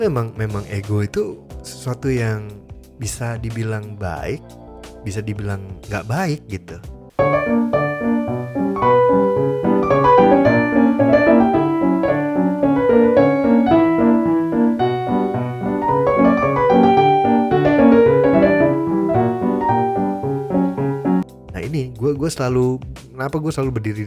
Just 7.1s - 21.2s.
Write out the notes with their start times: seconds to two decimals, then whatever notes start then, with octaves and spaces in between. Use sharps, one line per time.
7.19 D3 C#5 C#6
7.33 D5 D6
7.46 A#3 D4
7.73 D3 D5 D6
8.01 A#3 D4
8.27 B2
8.55 G3 C#4
8.76 C#6
8.82 B2 B4 B5
9.09 G3 C#4
9.36 C#3
9.63 E3 G3 B3 D4
9.83 D6
9.90 C#3 C#5 C#6
10.04 B4 B5
10.18 E3 G3 B3 D4 G4 G5
10.31 C#4 C#5
10.45 A#2 D4 D5
10.72 A#3 C#4
10.99 A#2 C#4 C#5
11.09 E5
11.13 D4 D5
11.26 A#3 C#4 E4 E5
11.40 G4 G5
11.54 D3 E4 E5
11.81 F#3 C#4
12.03 C#5
12.08 D3 D4 D5
12.35 F#3 C#4
12.62 D3 C#4 C#5
12.76 B4
12.89 A#3 D4 A#4
13.03 B4
13.17 D3 C#4 C#5
13.44 A#3 D4
13.66 F#5
13.71 E3 E4 E5
13.98 A#3 D4
14.25 E3
14.52 A#3 D4
14.79 B2 F#4 F#5
15.07 G3 B3 D4
15.34 B2
15.61 G3 B3 D4
15.82 A#5
15.88 C#3 B4 B5
16.07 C#5 C#6
16.15 F#3 A#3 C#4
16.25 D5 D6
16.37 D6
16.42 C#3 C#5 C#6
16.56 B4 B5
16.70 F#3 A#3 C#4 G4 G5
16.83 G4 G5
16.97 D3 G4 G5
17.24 A#3 D4
17.51 D3 F#4 F#5
17.65 D4 D5
17.78 A#3 C#4 D4 C#5
17.92 A#4
18.06 C#3 B4
18.24 C#4 C#5
18.33 E3 G3 E5
18.42 D4 D5
18.60 C#3 E4 E5
18.87 E3 G3
19.09 E5
19.14 A#2 F#4 F#5
19.41 G3 B3 D4
19.61 A#5
19.69 A#2 G4 G5
19.96 G3 B3 D4
20.23 C#3
20.50 F#3 C#4
20.78 C#3
21.05 F#3 C#4